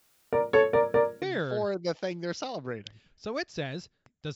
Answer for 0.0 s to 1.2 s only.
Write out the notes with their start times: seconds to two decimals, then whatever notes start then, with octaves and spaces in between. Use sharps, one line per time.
0.33 A#4 D5
0.53 A4 C#5
0.73 A#4 D5
0.94 A#4 D5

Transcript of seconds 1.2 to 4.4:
weird. for the thing they're celebrating. So it says, Does